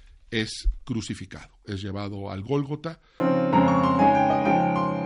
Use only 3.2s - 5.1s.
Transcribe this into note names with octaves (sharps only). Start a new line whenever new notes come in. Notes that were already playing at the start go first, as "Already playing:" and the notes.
Already playing: C#3 F3 C4 D#4
F2 C#3 G#3 C4 A#5
C#6
C6
C#3 G#3 D#4 G#5
G5
D#5
C#3 F3 G#3 D#4 G5
C6